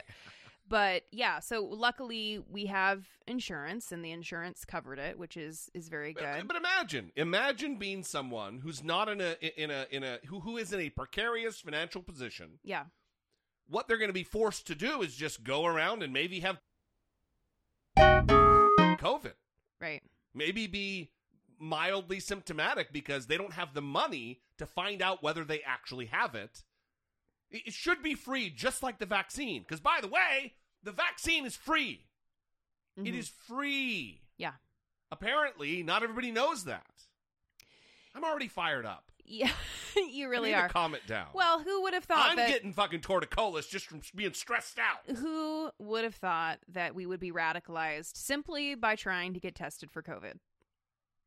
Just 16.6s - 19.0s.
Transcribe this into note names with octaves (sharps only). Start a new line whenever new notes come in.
E1 B1 F#4 D#5 G5
A3 C#4 G#4
F3 D#4 C5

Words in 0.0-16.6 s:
it. But yeah, so luckily we have insurance and the insurance covered it, which is is very good. But imagine, imagine being someone who's not in a in a in a who who is in a precarious financial position. yeah. What they're going to be forced to do is just go around and maybe have